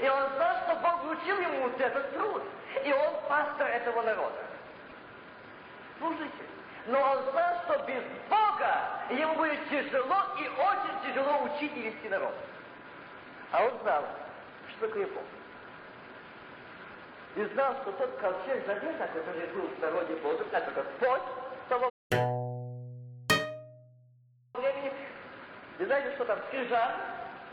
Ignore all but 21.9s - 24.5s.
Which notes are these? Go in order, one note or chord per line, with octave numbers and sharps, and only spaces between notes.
B2
D#5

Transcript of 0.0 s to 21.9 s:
И он знал, что Бог вручил ему вот этот труд. И он пастор этого народа. Слушайте. Но он знал, что без Бога ему будет тяжело и очень тяжело учить и вести народ. А он знал, что такое Бог. И знал, что тот ковчег завета, который был в народе Божьем, это Господь того